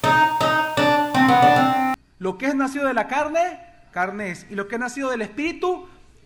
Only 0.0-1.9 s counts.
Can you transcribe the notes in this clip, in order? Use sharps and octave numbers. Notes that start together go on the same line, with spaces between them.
D#4
D#4
D4
C4
B3
D4
C4